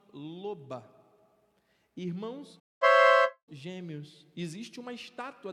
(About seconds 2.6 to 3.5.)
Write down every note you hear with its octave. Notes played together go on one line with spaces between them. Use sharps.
C5 C#5 E5 C6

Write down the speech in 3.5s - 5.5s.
gêmeos. Existe uma estátua